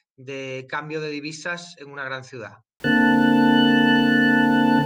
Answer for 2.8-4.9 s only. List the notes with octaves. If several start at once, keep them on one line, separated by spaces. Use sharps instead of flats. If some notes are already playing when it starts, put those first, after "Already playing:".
D3 A#3 C4 A5 F#6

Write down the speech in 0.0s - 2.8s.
de cambio de divisas en una gran ciudad.